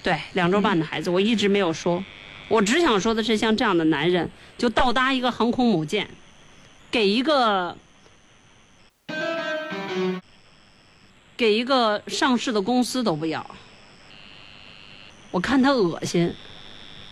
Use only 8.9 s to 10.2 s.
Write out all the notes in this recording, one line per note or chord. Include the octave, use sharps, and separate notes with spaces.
D#4
E4
D#4
G3
F#3